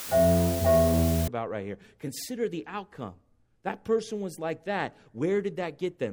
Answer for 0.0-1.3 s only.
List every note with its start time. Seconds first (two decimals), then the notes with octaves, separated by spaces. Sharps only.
0.11 F2 G4 C5 E5 G5
0.64 E2 G4 C5 E5 G5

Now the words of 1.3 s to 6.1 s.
about right here. Consider the outcome. That person was like that. Where did that get them?